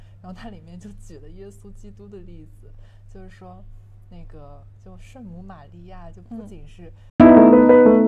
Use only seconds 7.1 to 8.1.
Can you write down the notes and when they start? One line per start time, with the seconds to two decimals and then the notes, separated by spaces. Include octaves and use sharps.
7.20 B3 D#4 E4
7.36 A3
7.53 B4
7.69 B4
7.86 A3